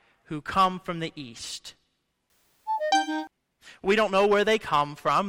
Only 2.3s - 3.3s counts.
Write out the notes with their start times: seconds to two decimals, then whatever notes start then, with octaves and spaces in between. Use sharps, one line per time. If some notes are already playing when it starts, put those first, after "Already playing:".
2.66 A5
2.79 D#5
2.92 D#4 G5 G6
3.06 D#4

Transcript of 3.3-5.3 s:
We don't know where they come from.